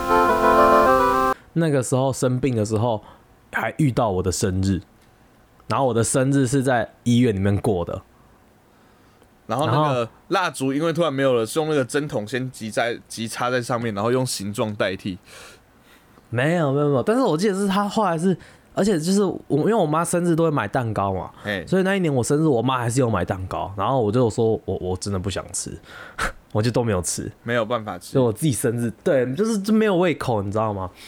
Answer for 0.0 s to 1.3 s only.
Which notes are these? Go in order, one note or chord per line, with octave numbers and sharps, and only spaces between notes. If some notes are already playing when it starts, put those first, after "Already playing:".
Already playing: C4 F4
A4
A3 C4 F4 B4
B4
D5
D5
C4 G4 C5
B4
C5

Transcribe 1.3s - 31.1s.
那个时候生病的时候还遇到我的生日，然后我的生日是在医院里面过的。然后那个蜡烛因为突然没有了，是用那个针筒先击在击插在上面，然后用形状代替。没有没有没有，但是我记得是他后来是，而且就是我因为我妈生日都会买蛋糕嘛，哎，所以那一年我生日我妈还是有买蛋糕，然后我就说我我真的不想吃，我就都没有吃，没有办法吃就。我自己生日，对，就是就没有胃口，你知道吗？